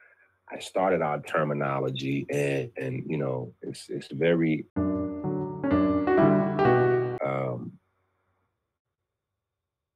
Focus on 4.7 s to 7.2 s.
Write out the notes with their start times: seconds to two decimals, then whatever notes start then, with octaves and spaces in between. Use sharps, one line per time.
4.76 F#2 D4
5.24 D3 F#3
5.64 C#4
5.71 F#2 D4
6.07 F#4
6.17 D3 G3 E4
6.59 G4
6.65 B2 F#4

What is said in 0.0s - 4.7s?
I started our terminology, and and you know, it's it's very.